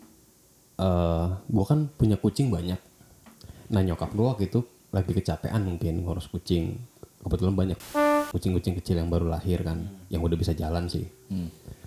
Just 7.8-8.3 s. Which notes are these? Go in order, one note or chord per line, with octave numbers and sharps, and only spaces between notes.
D4